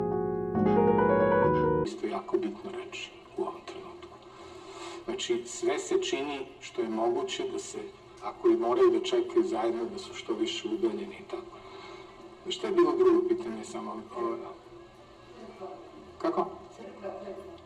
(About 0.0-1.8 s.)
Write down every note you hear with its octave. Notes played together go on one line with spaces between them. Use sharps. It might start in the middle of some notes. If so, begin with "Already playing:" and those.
Already playing: A#1 G#2 F3 F#4 G#4
F#4
A#1 G#2 F3 G#3 F#4
G#4
A#4
A#4
B4
C#5
C#5
B4
D#2 D#3 F#3 B4
A#4